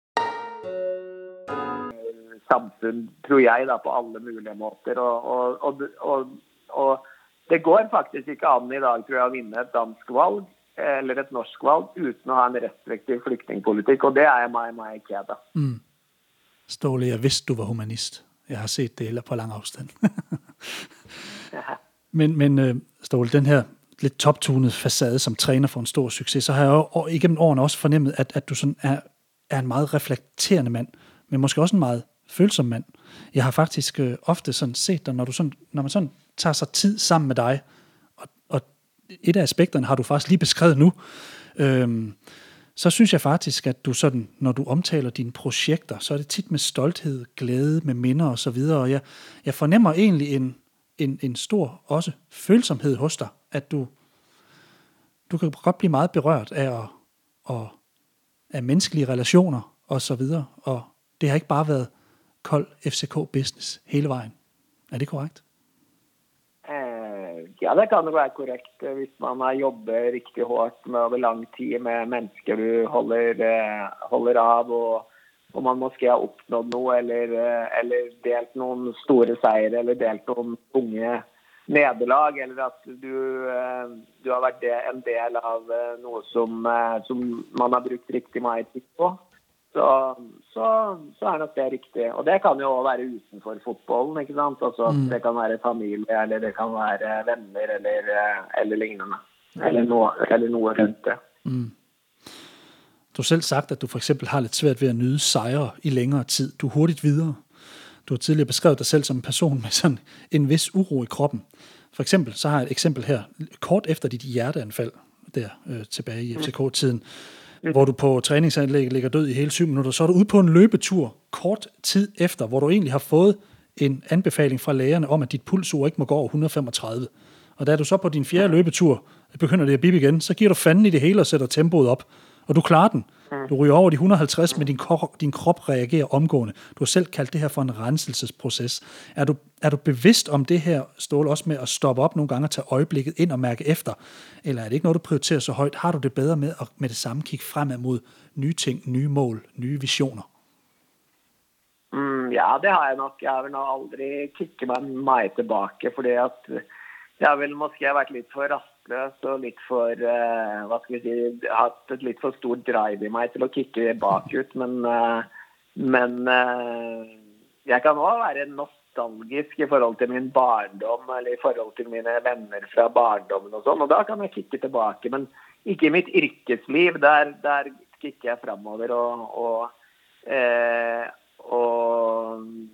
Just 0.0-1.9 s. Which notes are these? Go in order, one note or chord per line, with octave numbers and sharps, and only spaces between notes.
A3 A#4 A#5
F#3
F#2 D3 B3 G#4 F5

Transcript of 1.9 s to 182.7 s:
samfunn, tror jeg, da, på alle mulige måter. Og, det går faktisk ikke an i dag tror jeg, å vinne et dansk valg eller et norsk valg uten å ha en restriktiv flyktningpolitikk. Og det er jeg meg, meg ikke da. Mm. Ståle, jeg visste du var humanist. Jeg har sett det hele på lang avstand. men men uh, Ståle, den her lidt toptunet facade som træner for en stor succes, så har jeg jo igennem årene også fornemmet, at, at du sådan er, er en meget reflekterende mand, men måske også en meget følsom mand. Jeg har faktisk øh, ofte sådan set dig, når, du sådan, når man sådan tager sig tid sammen med dig, og, og et af aspekterne har du faktisk lige beskrevet nu, øhm, så synes jeg faktisk, at du sådan, når du omtaler dine projekter, så er det tit med stolthed, glæde, med minder og så videre. Og jeg, jeg fornemmer egentlig en, en, en stor også følsomhed hos dig, at du, du kan godt blive meget berørt af, at, og, af menneskelige relationer og så videre, og det har ikke bare været kold FCK-business hele vejen. Er det korrekt? Eh, ja, det kan jo være korrekt eh, hvis man har jobbet riktig hårdt med over lang tid med mennesker du holder, eh, holder av, og, og, man måske har oppnådd noe eller, eller, delt noen store seire eller delt noen unge nederlag, eller at du, du har vært en del av noe som, som man har brukt riktig mye tid på så, så, så, er nok det riktig. Og det kan jo òg være utenfor fotballen. ikke sant? Altså, mm. Det kan være familie, eller det kan være venner, eller, eller lignende. Eller noe, eller noe rundt det. Mm. Du har selv sagt, at du for eksempel har litt svært ved å nyde seire i lengre tid. Du er hurtig videre. Du har tidligere beskrevet dig selv som en person med sådan en vis uro i kroppen. For eksempel, så har jeg et eksempel her. Kort efter dit hjerteanfald, der øh, tilbage i FCK-tiden, mm hvor du på træningsanlægget ligger død i hele syv minutter, så er du ude på en løbetur kort tid efter, hvor du egentlig har fået en anbefaling fra lægerne om, at dit pulsur ikke må gå over 135. Og da du så på din fjerde løbetur begynder det at bippe igen, så giver du fanden i det hele og sætter tempoet op. Og du klarer den. Du ryger over de 150, men din krop, din krop reagerer omgående. Du har selv kaldt det her for en renselsesproces. Er du, er du bevidst om det her, Stål, også med at stoppe op nogle gange og tage øjeblikket ind og mærke efter? Eller er det ikke noget, du prioriterer så højt? Har du det bedre med at med det samme kigge fremad mod nye ting, nye mål, nye visioner? Mm, ja, det har jeg nok. Jeg har vel aldri kikket meg meg tilbake, fordi at jeg har vel måske vært litt for rask rastløs og litt for uh, Hva skal vi si Hatt et litt for stort drive i meg til å kicke bakut. Men, uh, men uh, jeg kan òg være nostalgisk i forhold til min barndom eller i forhold til mine venner fra barndommen og sånn. Og da kan jeg kicke tilbake. Men ikke i mitt yrkesliv. Der, der kikker jeg framover og, og, og